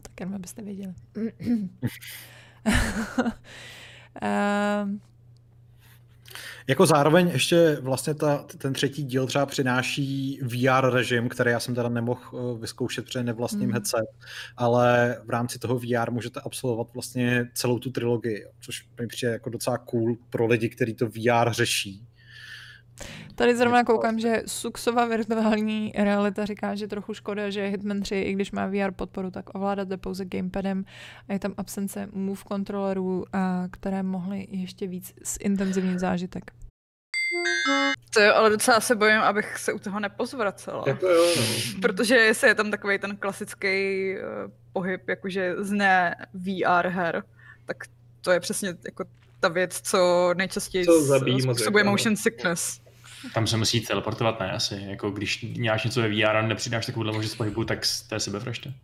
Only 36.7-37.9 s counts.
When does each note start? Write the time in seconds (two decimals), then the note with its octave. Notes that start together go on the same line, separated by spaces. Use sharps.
37.14 C7
37.31 F4
37.45 G6 G#6 A#6
37.66 C#4 E6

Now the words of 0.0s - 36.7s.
tak jenom abyste věděli. uh, Jako zároveň ještě vlastně ta, ten třetí díl třeba přináší VR režim, který já jsem teda nemohl eh, vyzkoušet, protože nevlastním mm. headset, ale v rámci toho VR můžete absolvovat vlastně celou tu trilogii, což mi přijde jako docela cool pro lidi, kteří to VR řeší. Tady zrovna koukám, že Suxova virtuální realita říká, že trochu škoda, že Hitman 3, i když má VR podporu, tak ovládáte pouze gamepadem a je tam absence move kontrolerů, a které mohly ještě víc zintenzivnit zážitek.